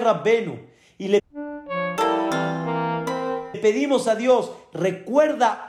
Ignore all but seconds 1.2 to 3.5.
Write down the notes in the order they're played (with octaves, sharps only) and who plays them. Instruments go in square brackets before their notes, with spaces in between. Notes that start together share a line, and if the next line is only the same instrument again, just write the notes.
[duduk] D4
[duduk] F3 [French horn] C#5
[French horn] G3 [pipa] A#3 A4 [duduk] E4
[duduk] E3 [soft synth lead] C4 [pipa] F4
[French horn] A#3
[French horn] C4 [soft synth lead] A#4 [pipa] B5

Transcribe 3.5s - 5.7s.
pedimos a Dios, recuerda